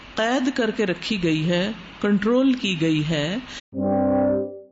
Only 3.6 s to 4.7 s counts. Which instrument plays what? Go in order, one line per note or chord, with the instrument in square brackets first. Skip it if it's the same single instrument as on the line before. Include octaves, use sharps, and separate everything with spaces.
[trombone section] G2 G3 C4 G4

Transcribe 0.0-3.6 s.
قید کر کے رکھی گئی ہے، کنٹرول کی گئی ہے،